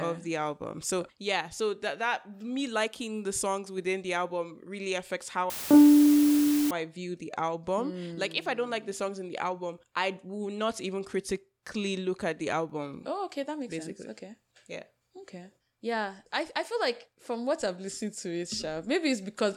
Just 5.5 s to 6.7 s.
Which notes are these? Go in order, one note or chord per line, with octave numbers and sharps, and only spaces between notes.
D4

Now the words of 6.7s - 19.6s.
I view the album. Hmm. Like if I don't like the songs in the album, I will not even critically look at the album. Oh, okay, that makes Basically. sense. Okay. Yeah. Okay. Yeah, I, I feel like from what I've listened to it, Sha, maybe it's because